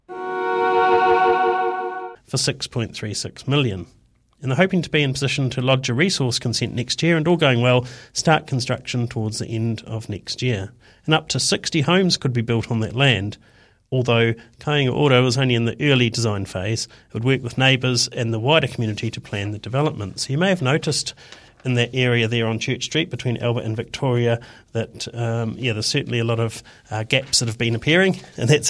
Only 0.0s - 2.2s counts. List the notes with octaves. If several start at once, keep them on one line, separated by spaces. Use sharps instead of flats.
F#4 A#4